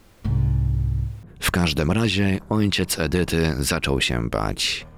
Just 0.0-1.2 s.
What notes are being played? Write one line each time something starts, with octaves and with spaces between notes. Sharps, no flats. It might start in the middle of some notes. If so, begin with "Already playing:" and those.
C2 G#2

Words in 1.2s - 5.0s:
W każdym razie ojciec Edyty zaczął się bać.